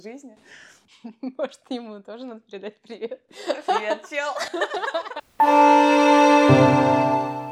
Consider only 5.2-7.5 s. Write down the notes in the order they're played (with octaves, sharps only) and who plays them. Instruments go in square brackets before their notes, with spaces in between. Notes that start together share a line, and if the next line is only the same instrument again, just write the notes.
[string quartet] D4 A#4 C5 [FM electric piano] A5
[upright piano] C3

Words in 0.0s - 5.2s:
жизни. Может, ему тоже надо передать привет. Привет, чел.